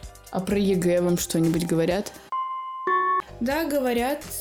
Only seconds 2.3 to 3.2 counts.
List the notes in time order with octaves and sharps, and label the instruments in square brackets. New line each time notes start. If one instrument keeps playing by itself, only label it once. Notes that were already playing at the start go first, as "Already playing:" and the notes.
[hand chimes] C6
F#4 C#6 A6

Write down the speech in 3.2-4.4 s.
Да, говорят.